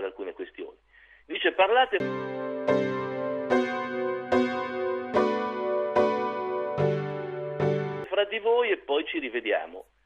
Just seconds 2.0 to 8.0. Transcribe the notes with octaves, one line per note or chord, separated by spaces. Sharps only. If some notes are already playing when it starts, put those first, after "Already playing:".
Already playing: C3 G3 D4 A4 C5
C3 G3 D4 A4 C5
B3 F#4 C5
B3 F#4 C5
A3 D4 F#4 B4 D5
A3 D4 F#4 B4 D5
D3 G3 D4 F#4 A4
D3 G3 D4 F#4 A4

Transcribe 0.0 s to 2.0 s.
alcune questioni. Dice parlate